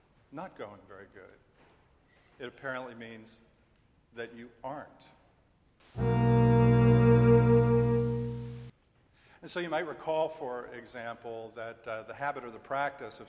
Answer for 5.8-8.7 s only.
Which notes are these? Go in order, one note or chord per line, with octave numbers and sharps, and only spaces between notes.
B1 A#3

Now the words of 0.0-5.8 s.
not going very good, it apparently means that you aren't.